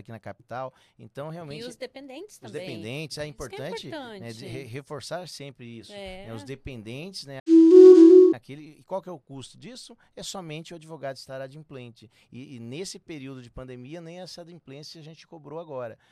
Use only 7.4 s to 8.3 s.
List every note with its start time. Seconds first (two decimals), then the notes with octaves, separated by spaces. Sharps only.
7.48 E4
7.71 F#4
7.94 E4
8.10 F#4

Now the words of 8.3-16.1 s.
Aquele, e qual que é o custo disso? É somente o advogado estar adimplente. E, e nesse período de pandemia, nem essa adimplência a gente cobrou agora.